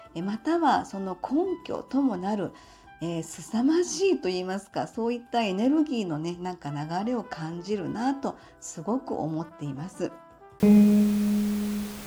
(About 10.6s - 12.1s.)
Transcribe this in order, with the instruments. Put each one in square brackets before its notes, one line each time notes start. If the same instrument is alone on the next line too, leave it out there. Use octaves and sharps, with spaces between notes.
[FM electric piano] G#3